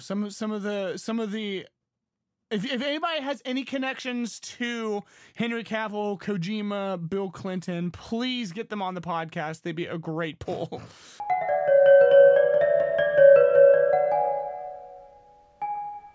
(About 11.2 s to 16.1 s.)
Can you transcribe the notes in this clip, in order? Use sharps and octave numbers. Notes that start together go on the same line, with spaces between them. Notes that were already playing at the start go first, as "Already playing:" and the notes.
Already playing: G#5
F#5
E5
D5
C#5
C#5
B4
C#5
D5
D5
E5
E5
D5
C#5
B4
C#5
D5
F#5
G#5
G#5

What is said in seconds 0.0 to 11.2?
Some of some of the some of the. If, if anybody has any connections to Henry Cavill, Kojima, Bill Clinton, please get them on the podcast. They'd be a great pull.